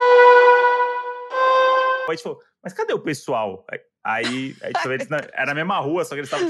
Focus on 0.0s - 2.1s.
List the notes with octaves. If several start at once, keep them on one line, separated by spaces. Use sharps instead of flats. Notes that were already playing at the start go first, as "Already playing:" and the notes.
Already playing: B4
C5